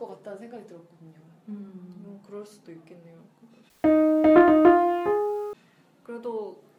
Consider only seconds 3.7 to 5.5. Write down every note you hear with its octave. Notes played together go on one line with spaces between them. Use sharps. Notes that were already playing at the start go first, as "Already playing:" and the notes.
D#4
D#4
F4
D#4
F4
G#4